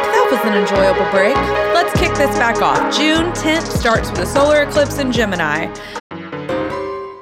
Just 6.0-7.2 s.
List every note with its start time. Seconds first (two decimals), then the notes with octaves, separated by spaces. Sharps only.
6.11 F#2 E3
6.32 F#2 D3 B4
6.49 G1 C#2 D#4 F4 G4 C5
6.70 G4 C#5 B5 C6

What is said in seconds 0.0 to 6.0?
That was an enjoyable break. Let's kick this back off. June 10th starts with a solar eclipse in Gemini.